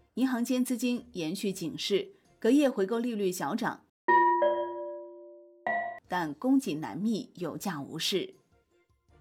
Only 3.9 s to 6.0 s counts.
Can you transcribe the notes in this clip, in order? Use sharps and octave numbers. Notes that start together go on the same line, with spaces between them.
F4
D5
F5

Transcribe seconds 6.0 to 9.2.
但供给难觅，有价无市。